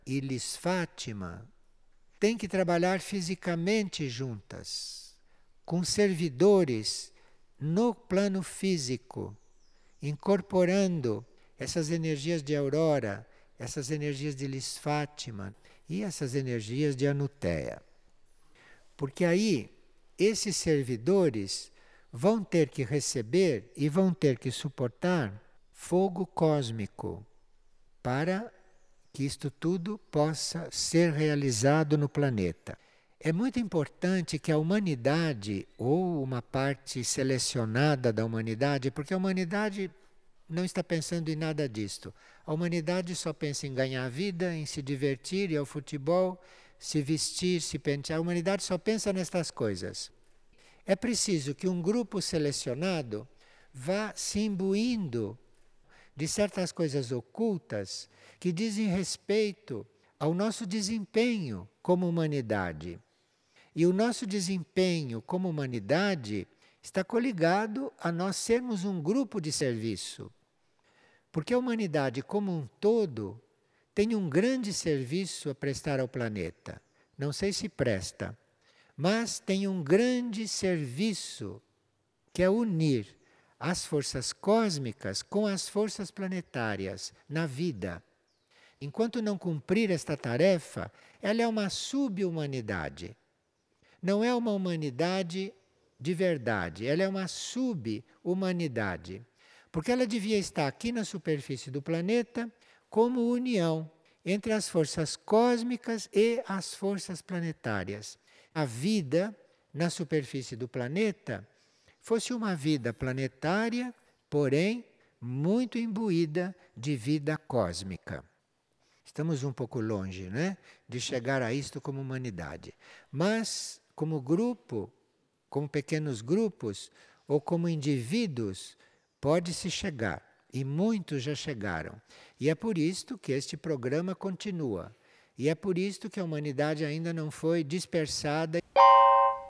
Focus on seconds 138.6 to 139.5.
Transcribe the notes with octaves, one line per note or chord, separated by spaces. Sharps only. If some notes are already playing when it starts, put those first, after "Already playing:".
C#5 G5 A#5 C6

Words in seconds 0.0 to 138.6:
e Lis Fátima têm que trabalhar fisicamente juntas, com servidores no plano físico, incorporando essas energias de aurora, essas energias de Lis Fátima e essas energias de Anuteia. Porque aí esses servidores vão ter que receber e vão ter que suportar fogo cósmico para que isto tudo possa ser realizado no planeta. É muito importante que a humanidade, ou uma parte selecionada da humanidade, porque a humanidade não está pensando em nada disto. A humanidade só pensa em ganhar vida, em se divertir, ir ao futebol, se vestir, se pentear. A humanidade só pensa nestas coisas. É preciso que um grupo selecionado vá se imbuindo de certas coisas ocultas que dizem respeito ao nosso desempenho como humanidade. E o nosso desempenho como humanidade está coligado a nós sermos um grupo de serviço. Porque a humanidade como um todo tem um grande serviço a prestar ao planeta. Não sei se presta, mas tem um grande serviço que é unir as forças cósmicas com as forças planetárias na vida. Enquanto não cumprir esta tarefa, ela é uma sub-humanidade. Não é uma humanidade de verdade, ela é uma sub-humanidade. Porque ela devia estar aqui na superfície do planeta como união entre as forças cósmicas e as forças planetárias. A vida na superfície do planeta fosse uma vida planetária, porém muito imbuída de vida cósmica. Estamos um pouco longe, né, de chegar a isto como humanidade. Mas como grupo, como pequenos grupos ou como indivíduos, pode-se chegar. E muitos já chegaram. E é por isto que este programa continua. E é por isto que a humanidade ainda não foi dispersada